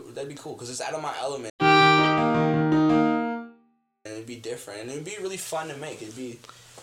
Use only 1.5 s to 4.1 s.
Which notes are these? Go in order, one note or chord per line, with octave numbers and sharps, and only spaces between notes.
D#3 G4
D#3
D#4
A#3
D#3
D#3
D#4
A#3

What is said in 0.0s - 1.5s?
That'd be cool because it's out of my element.